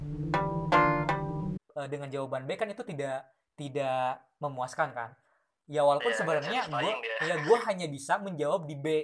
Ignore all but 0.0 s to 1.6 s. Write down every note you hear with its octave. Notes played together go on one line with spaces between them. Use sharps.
D3
D#3
E3
F3 G3
E3
D#3
A#3 D4 F4
D3
D3 G3
D#3
F#3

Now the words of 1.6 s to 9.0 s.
uh, dengan jawaban B kan itu tidak tidak memuaskan kan ya walaupun yeah, sebenarnya gue ya gue hanya bisa menjawab di B